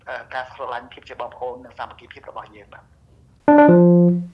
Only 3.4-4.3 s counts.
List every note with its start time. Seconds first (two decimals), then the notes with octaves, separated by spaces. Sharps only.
3.48 D4
3.58 D4
3.68 F3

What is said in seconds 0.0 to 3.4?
ការស្រឡាញ់ភាពជាបងប្អូននិងសាមគ្គីភាពរបស់យើងបាទ